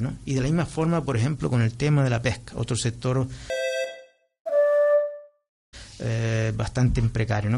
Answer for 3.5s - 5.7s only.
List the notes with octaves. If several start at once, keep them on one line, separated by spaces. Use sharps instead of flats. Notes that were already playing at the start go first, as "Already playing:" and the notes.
Already playing: C5 E5
E5
D5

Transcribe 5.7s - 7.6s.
eh, bastante en precario, ¿no?